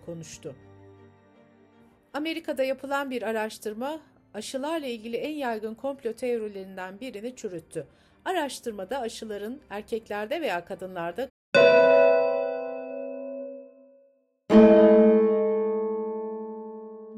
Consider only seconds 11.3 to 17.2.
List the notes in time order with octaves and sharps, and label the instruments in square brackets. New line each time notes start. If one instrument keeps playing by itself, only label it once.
[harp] C4 B4 E5 [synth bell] C#5
[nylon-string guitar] G#3 A3 E4 D#5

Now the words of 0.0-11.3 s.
konuştu. Amerika'da yapılan bir araştırma aşılarla ilgili en yaygın komplo teorilerinden birini çürüttü. Araştırmada aşıların erkeklerde veya kadınlarda